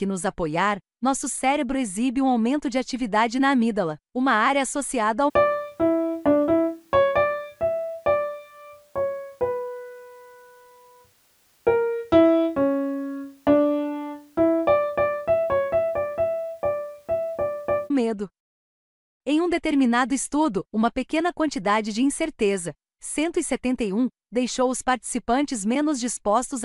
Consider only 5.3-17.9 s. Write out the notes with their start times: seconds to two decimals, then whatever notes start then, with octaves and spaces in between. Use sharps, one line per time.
5.35 D5
5.80 E4
6.26 D4
6.48 E4
6.93 C#5
7.15 D5
7.61 E5
8.06 D5
8.96 C#5
9.41 B4
11.67 A#4
12.12 E4
12.56 C#4
13.47 D4
14.37 E4
14.67 D5
14.97 D5
15.28 E5
15.50 C#5
15.72 E5
15.95 D5
16.18 E5
16.63 D5
17.09 E5
17.39 D5
17.68 D5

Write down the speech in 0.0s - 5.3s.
nos apoiar, nosso cérebro exibe um aumento de atividade na amígdala, uma área associada ao